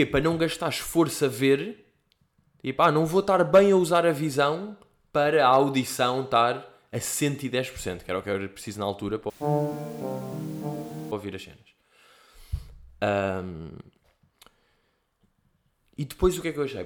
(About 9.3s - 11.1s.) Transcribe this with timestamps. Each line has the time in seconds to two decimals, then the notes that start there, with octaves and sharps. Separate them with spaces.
9.41 D3 D#3
9.72 A#3
10.01 C3 G3
10.32 D#3
10.61 D3 A#3
10.91 D#3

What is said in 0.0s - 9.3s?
Para não gastar esforço a ver. E pá, não vou estar bem a usar a visão para a audição estar a 110%, que era o que eu preciso na altura para